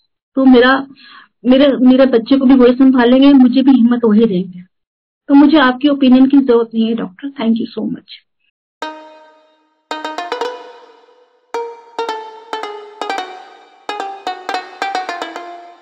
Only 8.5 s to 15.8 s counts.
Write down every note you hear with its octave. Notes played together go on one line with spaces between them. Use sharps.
D#4
D#4
D#4
F4
B4
A#4
B4
A#4
A#4
A4
A4
G#4
G#4
G4
F#4
G#4
G4
F#4
G4
F#4
G4
F#4
F4
E4
F4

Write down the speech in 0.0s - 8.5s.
तो मेरा, मेरे मेरे बच्चे को भी वही संभालेंगे, मुझे भी हिम्मत वही देंगे तो मुझे आपकी ओपिनियन की ज़रूरत नहीं है doctor thank you so much